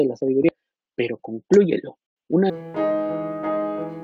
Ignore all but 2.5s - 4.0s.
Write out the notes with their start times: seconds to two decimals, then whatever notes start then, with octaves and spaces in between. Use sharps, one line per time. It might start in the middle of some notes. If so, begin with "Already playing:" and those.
Already playing: E3
2.74 G#3 D#4 G#4
3.09 E3
3.43 G#3 D#4 G#4
3.77 E3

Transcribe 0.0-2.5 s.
de la sabiduría, pero conclúyelo. Una